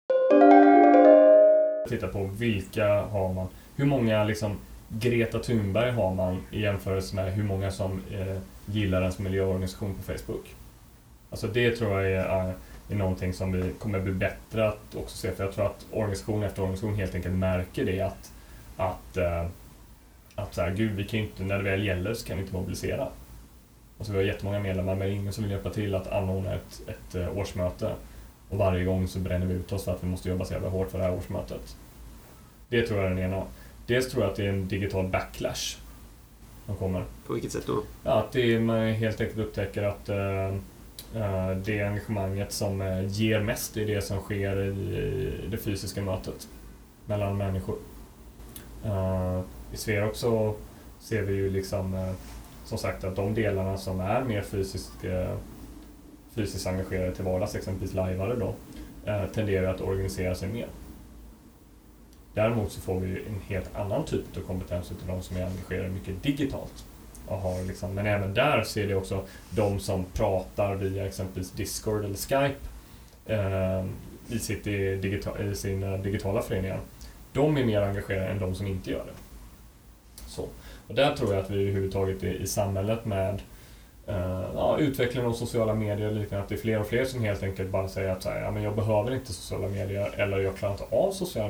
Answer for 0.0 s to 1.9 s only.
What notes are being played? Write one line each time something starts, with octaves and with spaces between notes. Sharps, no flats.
C5
B3 D4 G4 D5
F5
G5
F5
D4 F4 G#4
D5
C5
D#5